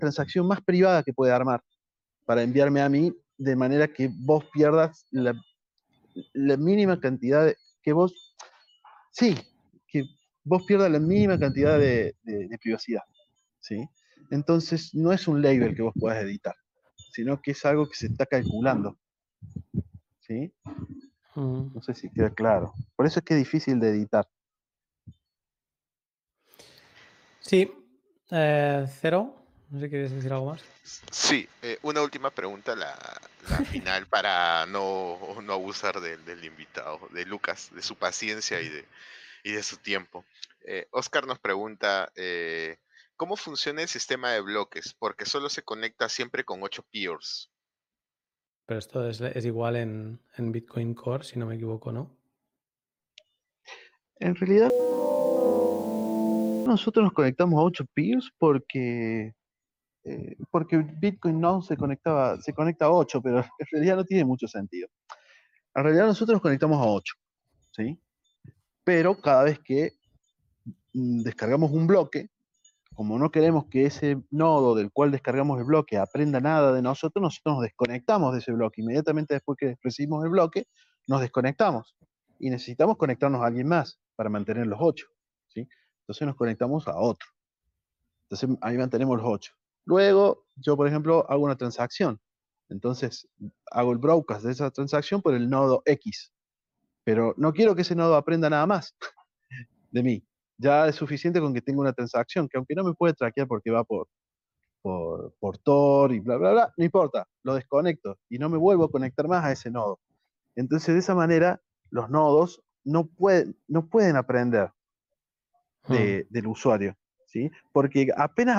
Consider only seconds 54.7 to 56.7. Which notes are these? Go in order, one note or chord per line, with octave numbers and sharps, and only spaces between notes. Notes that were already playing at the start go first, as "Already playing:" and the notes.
Already playing: B2
D#4
G3 C4 D4
E3
B3
G2 G#3 A#3
G2 A3
A2 A3
F3